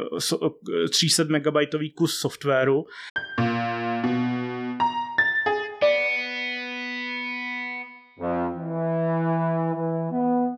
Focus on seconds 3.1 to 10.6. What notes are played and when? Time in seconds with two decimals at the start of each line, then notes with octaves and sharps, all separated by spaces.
3.16 G6
3.38 A#2
4.04 B2
4.80 A#5
5.18 A6
5.46 G#4
5.82 B3 D5
8.19 F2
8.56 E3
9.74 E3
10.12 B3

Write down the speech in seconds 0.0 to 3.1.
300 megabajtový kus softwaru,